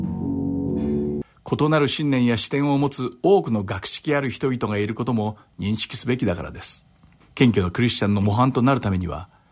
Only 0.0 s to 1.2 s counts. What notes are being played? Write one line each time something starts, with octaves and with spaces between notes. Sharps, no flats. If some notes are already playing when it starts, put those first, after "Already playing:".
Already playing: F#1 E2 F#3
C#3
D2